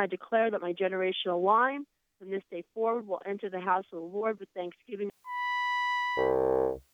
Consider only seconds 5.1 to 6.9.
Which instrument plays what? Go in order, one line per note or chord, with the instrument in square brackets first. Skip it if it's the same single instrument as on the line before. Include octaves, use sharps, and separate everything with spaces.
[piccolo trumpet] B5
[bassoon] C2